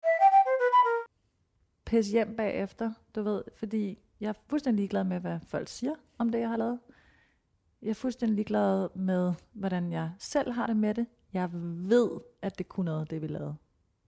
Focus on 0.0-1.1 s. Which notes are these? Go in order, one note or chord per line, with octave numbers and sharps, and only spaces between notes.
E5
G5
G5
C5
B4
B5
A#4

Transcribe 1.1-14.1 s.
pisse hjem bagefter, du ved, fordi jeg er fuldstændig ligeglad med, hvad folk siger om det, jeg har lavet. Jeg er fuldstændig ligeglad med, hvordan jeg selv har det med det. Jeg ved, at det kunne noget, det vi lavede